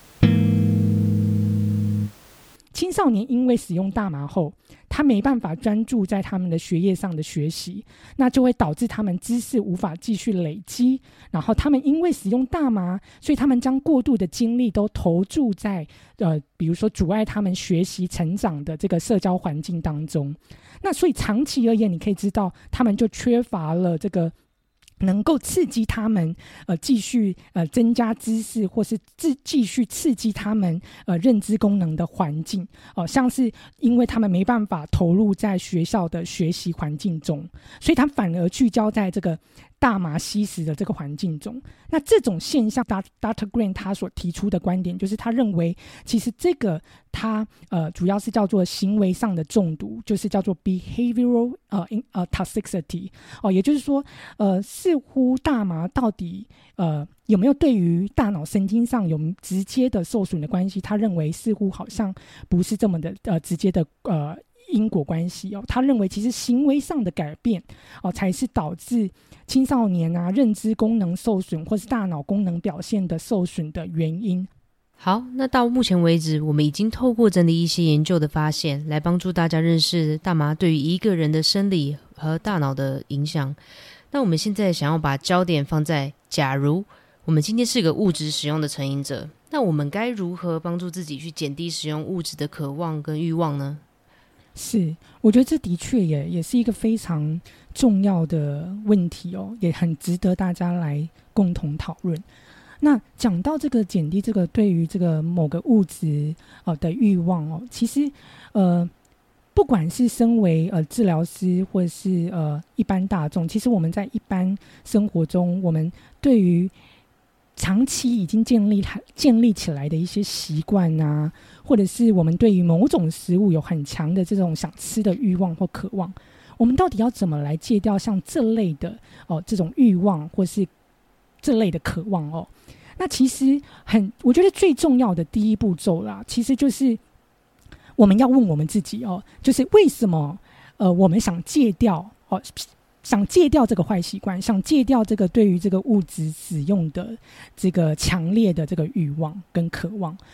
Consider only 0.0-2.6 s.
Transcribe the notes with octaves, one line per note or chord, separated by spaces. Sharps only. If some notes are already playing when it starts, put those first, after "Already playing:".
G#2 E3 A#3